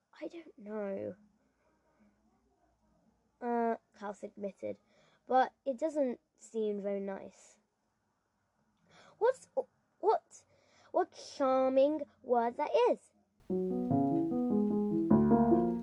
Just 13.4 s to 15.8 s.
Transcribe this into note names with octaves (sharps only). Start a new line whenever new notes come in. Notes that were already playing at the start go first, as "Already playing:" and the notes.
F#3
B3
C#3
E3
B3
G#3
G#3
E3
D2
A#3
F3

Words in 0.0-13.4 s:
I don't know. Uh, Klaus admitted, but it doesn't seem very nice. What's what? What charming word that is,